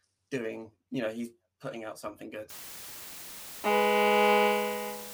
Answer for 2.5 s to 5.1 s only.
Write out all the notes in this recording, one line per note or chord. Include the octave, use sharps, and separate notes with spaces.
G#3 B4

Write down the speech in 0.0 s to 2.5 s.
doing, you know, he's putting out something good.